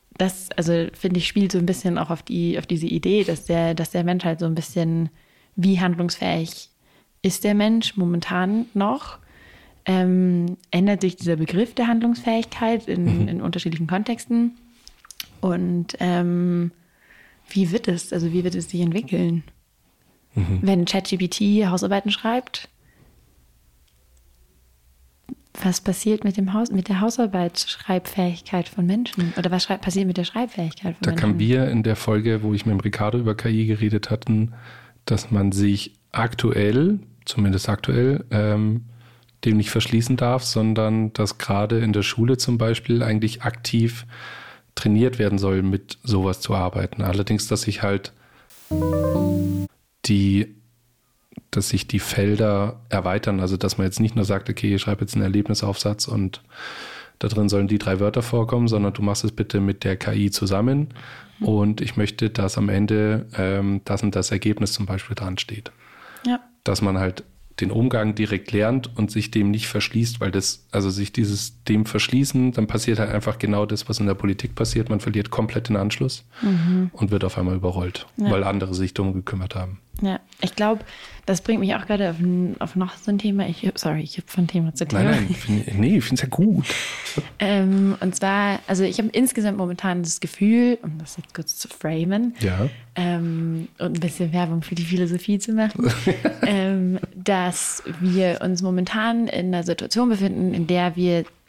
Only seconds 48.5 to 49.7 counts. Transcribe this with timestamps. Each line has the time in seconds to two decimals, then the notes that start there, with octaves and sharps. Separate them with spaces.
48.71 F2 D#3 D#4
48.82 B4
48.93 D5
49.04 C5
49.14 G2 F3 D4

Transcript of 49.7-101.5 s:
die, dass sich die Felder erweitern, also dass man jetzt nicht nur sagt, okay, ich schreibe jetzt einen Erlebnisaufsatz und da drin sollen die drei Wörter vorkommen, sondern du machst es bitte mit der KI zusammen und ich möchte, dass am Ende ähm, das und das Ergebnis zum Beispiel dran steht. Ja. Dass man halt den Umgang direkt lernt und sich dem nicht verschließt, weil das, also sich dieses dem verschließen, dann passiert halt einfach genau das, was in der Politik passiert. Man verliert komplett den Anschluss und wird auf einmal überrollt, Ja. weil andere sich darum gekümmert haben. Ja, ich glaube, das bringt mich auch gerade auf, auf noch so ein Thema. Ich, sorry, ich habe von Thema zu Thema. Nein, nein, find, nee, ich finde es ja gut. Ähm, und zwar, also ich habe insgesamt momentan das Gefühl, um das jetzt kurz zu framen, Ja. ähm, und ein bisschen Werbung für die Philosophie zu machen, ähm, dass wir uns momentan in einer Situation befinden, in der wir